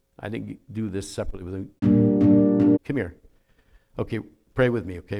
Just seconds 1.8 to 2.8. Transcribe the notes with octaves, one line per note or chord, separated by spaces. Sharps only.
A#2 G3 A#3 D4
A#2 G3 A#3 D4
A#3 D4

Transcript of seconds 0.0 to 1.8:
I didn't do this separately with them.